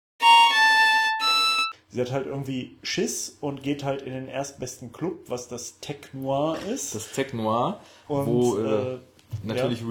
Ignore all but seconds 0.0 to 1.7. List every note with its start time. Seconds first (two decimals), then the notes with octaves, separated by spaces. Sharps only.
0.22 A#5 C#6
0.53 A5
1.21 E6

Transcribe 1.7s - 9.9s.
sie hat halt irgendwie Schiss und geht halt in den erstbesten Club, was das Tech Noir ist. Das Tech Noir, Und, wo äh, äh, natürlich ja. Mhm.